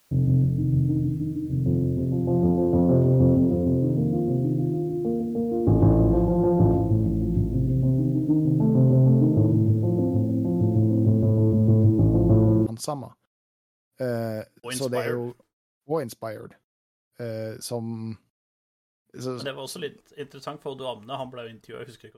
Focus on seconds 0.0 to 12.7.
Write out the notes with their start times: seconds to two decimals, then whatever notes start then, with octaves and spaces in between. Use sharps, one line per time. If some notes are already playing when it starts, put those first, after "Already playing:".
0.11 F1
0.26 F1
0.42 F1
0.58 D#3
0.73 F1
0.88 D#3
1.04 D#3
1.19 D#3
1.35 D#3
1.50 F1
1.66 F2
1.81 F1
1.97 C3
2.12 F3
2.27 F3
2.43 F2
2.58 F3
2.73 F2
2.89 C3
3.04 C3
3.19 F2
3.35 F2
3.51 F2
3.66 C3
3.82 D#3
3.97 A#3
4.12 F4
4.28 C3
4.43 D#3
4.58 F4
4.73 F4
4.89 F4
5.05 A#3
5.20 A#3
5.35 A#3
5.51 F4
5.67 A1
5.82 A1
5.98 F3
6.13 F3
6.28 F3
6.43 F3
6.59 A1
6.74 A1
6.90 A2
7.05 A1
7.21 F3
7.36 A1
7.52 C3
7.67 C3
7.82 C3
7.98 D#3
8.14 D#3
8.28 D#3
8.44 C3
8.60 A3
8.75 C3
8.90 C3
9.06 A3
9.21 D#3
9.36 A2
9.52 A2
9.67 A2
9.83 F3
9.98 C4
10.14 A2
10.29 C4
10.44 F3
10.60 A2
10.75 A2
10.91 C4
11.06 A2
11.22 A2
11.38 A3
11.52 A2
11.68 A2
11.84 A2
11.98 A1
12.14 F3
12.29 A2
12.45 F3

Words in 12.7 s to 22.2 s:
han samme. Eh, Og så det Inspired. Og Inspired. Eh, som så, Men det var også litt interessant, for Odo Amne han ble jo intervjua Jeg husker ikke